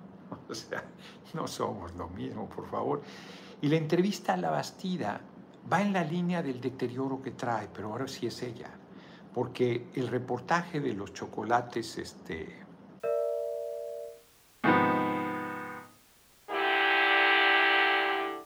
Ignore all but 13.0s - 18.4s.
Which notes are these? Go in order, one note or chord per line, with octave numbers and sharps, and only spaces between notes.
A#4 D5 E5
G#2 C3 D#3 F3 B3
D2 A#2 D3 E4 G4